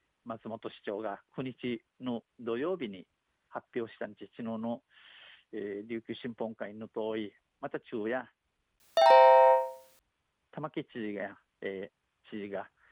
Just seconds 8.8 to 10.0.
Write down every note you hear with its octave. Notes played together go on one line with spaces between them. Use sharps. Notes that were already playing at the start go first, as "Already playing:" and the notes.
C5 E5 G5 A#5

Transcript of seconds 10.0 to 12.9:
玉城知事が、えー、知事が